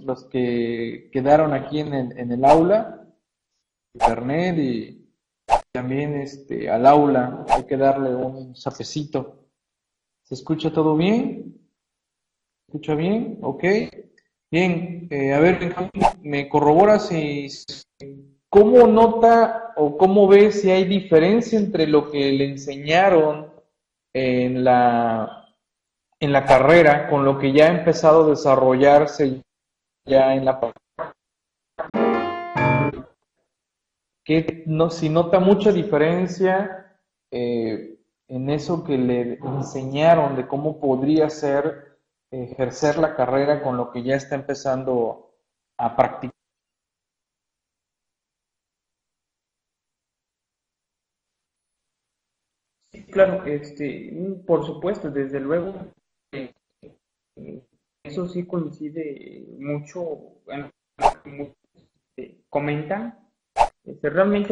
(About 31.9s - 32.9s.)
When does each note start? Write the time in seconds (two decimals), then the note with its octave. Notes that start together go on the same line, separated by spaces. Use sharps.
31.94 G3 A#3 C#4 E4 F4 G#4
32.13 F4
32.55 F#1 A#2 C#3 A5 G#6 D7
32.77 D3 G#3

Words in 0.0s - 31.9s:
los que quedaron aquí en el aula, internet y también este, al aula, hay que darle un sapecito. ¿Se escucha todo bien? ¿Se escucha bien? Ok. Bien, eh, a ver, me corrobora si, cómo nota o cómo ve si hay diferencia entre lo que le enseñaron en la, en la carrera con lo que ya ha empezado a desarrollarse ya en la